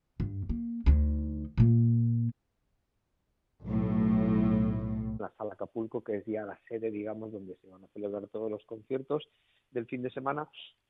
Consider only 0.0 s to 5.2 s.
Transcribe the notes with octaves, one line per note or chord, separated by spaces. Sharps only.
G2
A#3
D2 D#4
A#2 A#3
B1 A2